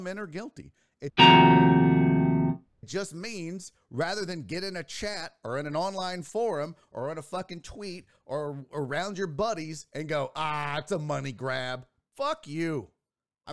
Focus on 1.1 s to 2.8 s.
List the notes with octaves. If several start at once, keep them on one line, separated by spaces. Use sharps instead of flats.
D#2 C3 F3 A3 F#4 A#5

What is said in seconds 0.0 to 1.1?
men are guilty. It